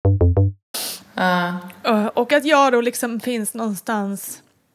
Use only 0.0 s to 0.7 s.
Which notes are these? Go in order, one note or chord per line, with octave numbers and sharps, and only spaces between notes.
G2
F2
G2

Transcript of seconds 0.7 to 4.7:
Uh. Och att jag då liksom finns någonstans,